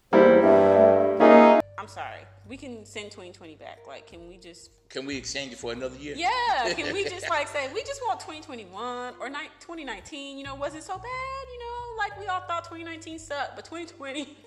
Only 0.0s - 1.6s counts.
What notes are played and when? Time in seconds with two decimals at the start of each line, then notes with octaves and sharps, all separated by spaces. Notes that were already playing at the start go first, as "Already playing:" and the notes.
0.13 E2 G3 A#3 E4 C5
0.43 G2 E5
0.78 A3
1.20 A#3 C#4 D#4 F4 G#4 E5